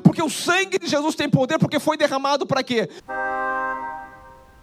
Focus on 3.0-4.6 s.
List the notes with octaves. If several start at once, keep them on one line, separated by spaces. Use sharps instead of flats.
C4 D#4 G4 C5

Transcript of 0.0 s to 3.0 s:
Porque o sangue de Jesus tem poder porque foi derramado para quê?